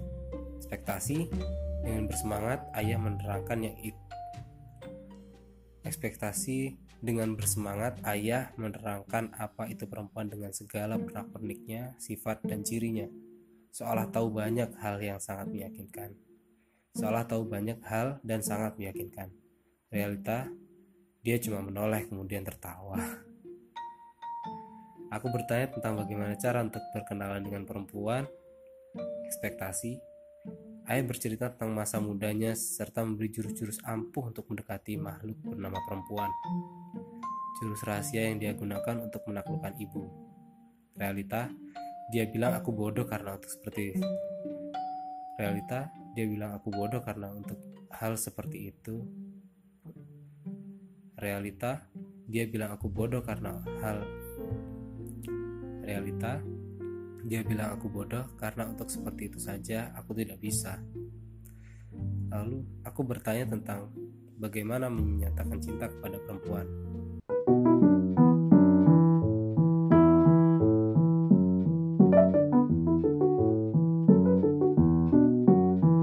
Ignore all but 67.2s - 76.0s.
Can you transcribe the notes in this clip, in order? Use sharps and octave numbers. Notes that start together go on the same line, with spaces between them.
B4
B2 F#4
E4
F#2 D4
E3 B3
F#2 D4
E3
A2
E3
E2 E4
E3
A2
E3
F#2
E3
F#2 F#4
D5
E5
D3 D5
B3
E2
E4
D3 A4
F#4
A2
E3
F#2 A4
B4
D3 A4
F#4
E2
B2 D4
F#2 F#4
E3